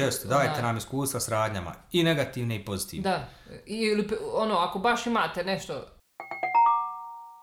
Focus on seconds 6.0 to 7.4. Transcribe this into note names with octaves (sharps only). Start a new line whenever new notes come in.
G5
G5
F#5
A#5
D6